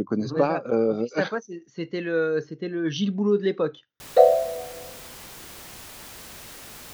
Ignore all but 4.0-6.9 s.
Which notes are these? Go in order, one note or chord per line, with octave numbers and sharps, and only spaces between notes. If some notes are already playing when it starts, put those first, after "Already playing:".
B4 C5 D5 E5 F#5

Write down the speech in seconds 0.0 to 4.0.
le connaissent Ouais, pas. bah, Euh, C'était le, c'était le Gilles Boulot de l'époque.